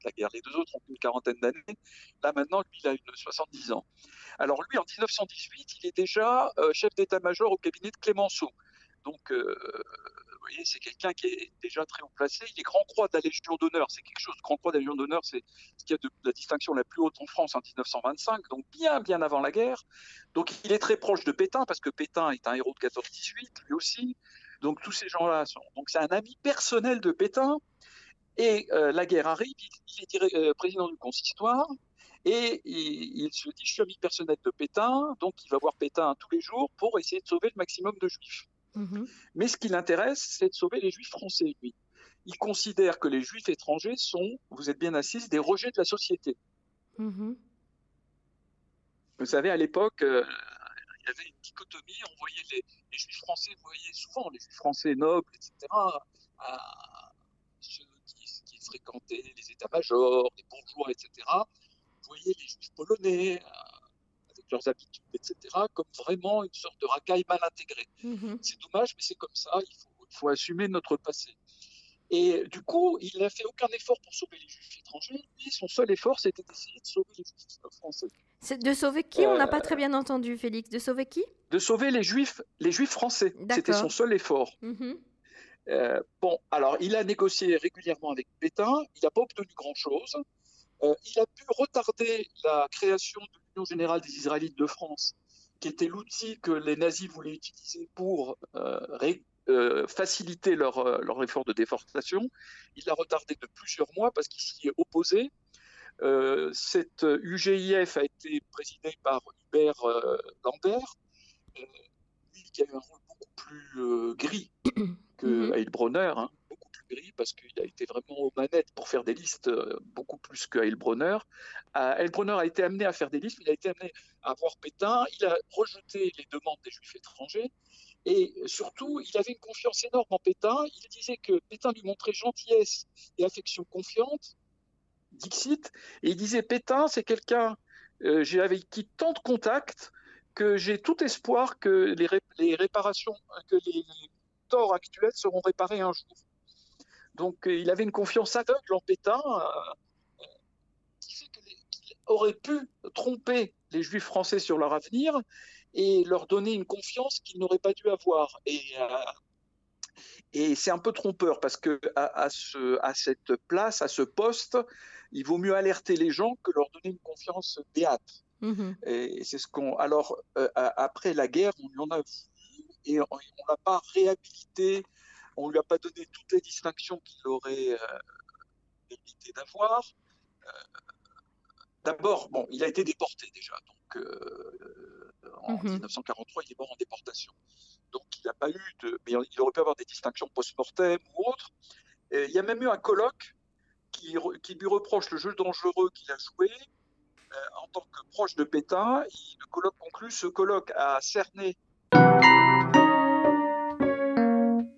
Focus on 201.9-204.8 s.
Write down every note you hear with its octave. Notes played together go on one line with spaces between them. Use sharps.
C3 E3 F#3 B4 F#5
A#5 B5 C7
C#4 D#4 A#5
D4
C#4 C#5
A#3